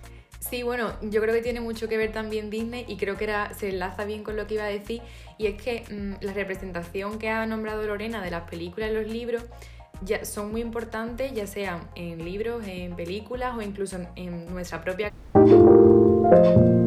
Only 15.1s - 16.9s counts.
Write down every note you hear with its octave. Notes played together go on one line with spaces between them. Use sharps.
A2 D#4 G4
F4 A4
A2
G4 A#4
A2
A2
F5
F3 C5 D#5
A#2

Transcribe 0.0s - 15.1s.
Sí, bueno, yo creo que tiene mucho que ver también Disney y creo que era, se enlaza bien con lo que iba a decir y es que mm, la representación que ha nombrado Lorena de las películas y los libros ya son muy importantes, ya sean en libros, en películas o incluso en nuestra propia